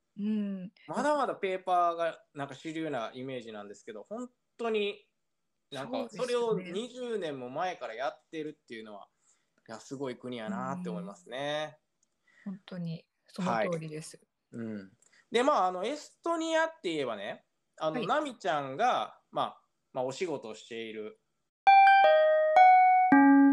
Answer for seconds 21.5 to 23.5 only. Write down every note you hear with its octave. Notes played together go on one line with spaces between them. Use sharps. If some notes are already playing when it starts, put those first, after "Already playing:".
G5
G6
D#5
F#5
C#4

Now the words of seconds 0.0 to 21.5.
うん、まだまだペーパーがなんか主流なイメージなんですけど本当に なんかそれを20年も前からやってるっていうのは いやすごい国やなって思いますね。本当にその通りです。うん、でまああのエストニアって言えばねあの、はい。ナミちゃんが、まあ、まあお仕事をしている